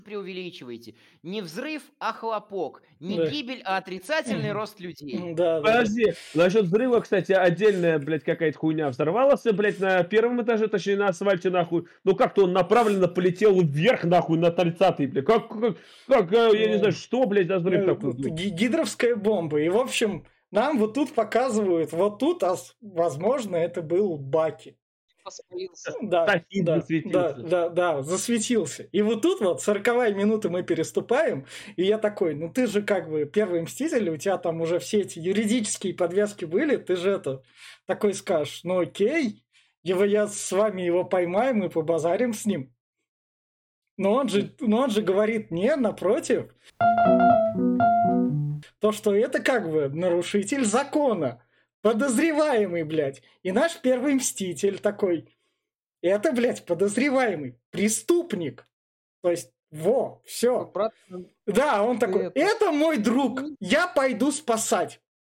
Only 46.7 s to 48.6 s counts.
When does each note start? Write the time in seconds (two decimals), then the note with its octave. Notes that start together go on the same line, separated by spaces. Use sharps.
46.81 A2 F5
46.98 F5
47.05 F#3 B3 E5
47.20 F5
47.30 A2 E5
47.55 F#3 B3
47.80 A2 F5
48.05 F#3 B3
48.29 D3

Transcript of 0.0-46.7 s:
преувеличиваете. Не взрыв, а хлопок. Не да. гибель, а отрицательный рост людей. Да, Подожди, да. насчет взрыва, кстати, отдельная, блядь, какая-то хуйня взорвалась, блядь, на первом этаже, точнее, на асфальте, нахуй. Ну, как-то он направленно полетел вверх, нахуй, на 30-й, блядь. Как, как, как, я не знаю, что, блядь, за взрыв э, такой? Гидровская бомба. И, в общем, нам вот тут показывают, вот тут, возможно, это был Баки воспалился. Да, да, да, да, да, засветился. И вот тут вот 40 минуты мы переступаем, и я такой, ну ты же как бы первый Мститель, у тебя там уже все эти юридические подвязки были, ты же это такой скажешь, ну окей, его я с вами его поймаем и побазарим с ним. Но он же, но он же говорит, не, напротив,